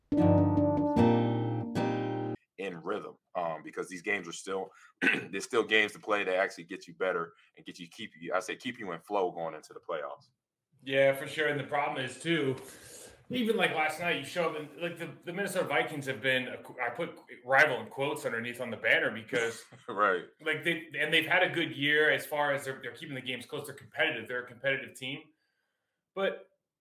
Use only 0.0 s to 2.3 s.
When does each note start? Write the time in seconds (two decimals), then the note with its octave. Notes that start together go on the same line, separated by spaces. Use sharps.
0.12 D4
0.17 G2 D3 F3 D#4
0.38 D4
0.57 D4
0.77 D4
0.96 A#2 G3 A#3 C4 D#4
1.75 A#2 G3 C4 D#4